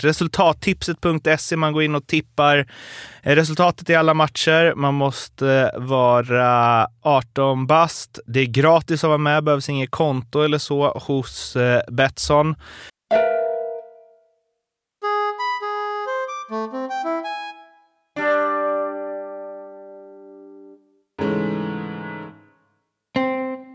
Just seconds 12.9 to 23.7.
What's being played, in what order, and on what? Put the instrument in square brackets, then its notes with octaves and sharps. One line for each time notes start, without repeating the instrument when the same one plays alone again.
[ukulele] A#4 B4 E5 F5
[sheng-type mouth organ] G#4
B5
G#4
C5
D6
A3
C4
G5
E4
G#5
[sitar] G3 D4
[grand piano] G#2 C#3 E3 G#3 A3 C#4
[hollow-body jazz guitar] C4